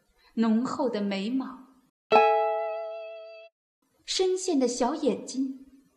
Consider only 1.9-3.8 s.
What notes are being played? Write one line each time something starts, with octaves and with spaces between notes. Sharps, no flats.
A4 E5 G#5